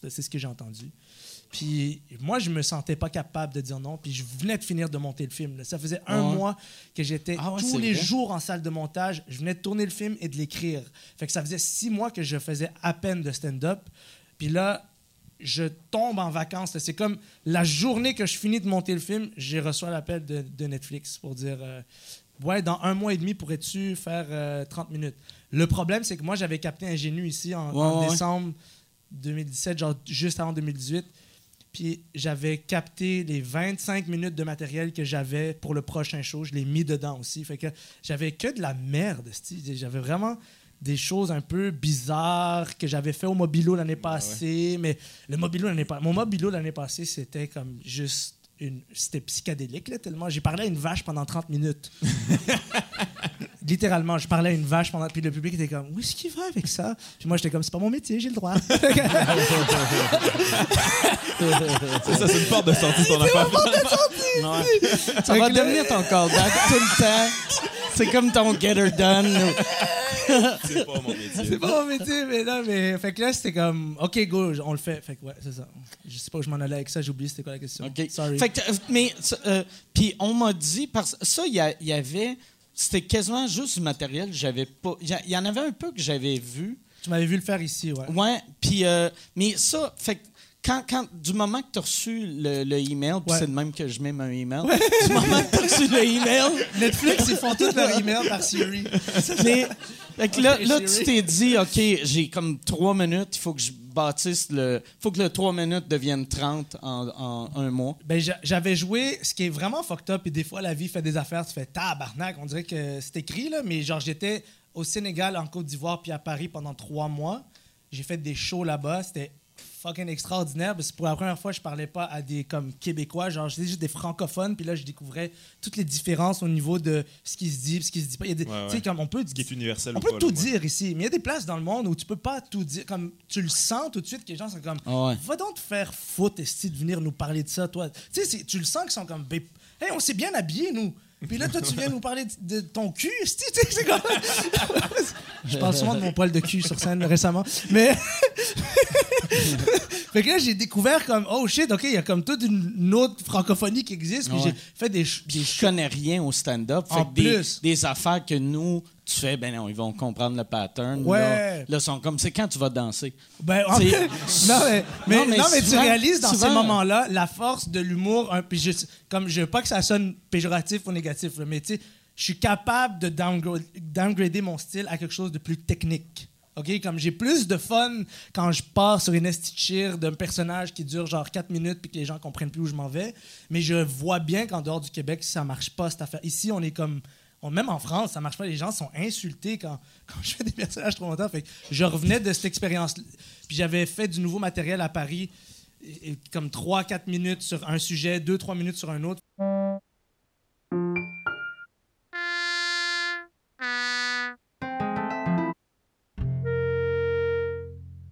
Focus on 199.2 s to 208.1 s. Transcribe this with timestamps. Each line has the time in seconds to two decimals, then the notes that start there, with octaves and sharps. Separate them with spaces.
199.40 G3
200.72 F3
200.96 D7
201.26 F6
202.14 F4
203.62 B3
204.62 C4
204.80 G#3
204.96 A3
205.10 E5
205.26 F3
205.38 E4
206.18 F2 C3
206.44 A#4